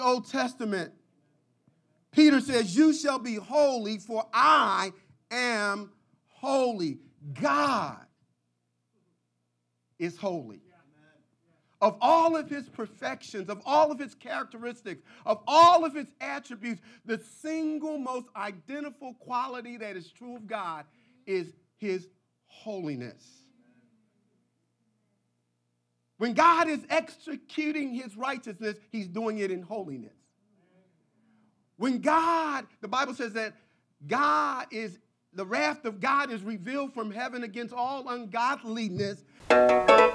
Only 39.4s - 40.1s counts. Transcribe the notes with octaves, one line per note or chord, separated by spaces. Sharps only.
B2
F#3
A3 C#5
B4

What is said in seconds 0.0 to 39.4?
Old Testament, Peter says, You shall be holy, for I am holy. God is holy of all of his perfections, of all of his characteristics, of all of his attributes, the single most identical quality that is true of God is his holiness. When God is executing his righteousness, he's doing it in holiness. When God, the Bible says that God is, the wrath of God is revealed from heaven against all ungodliness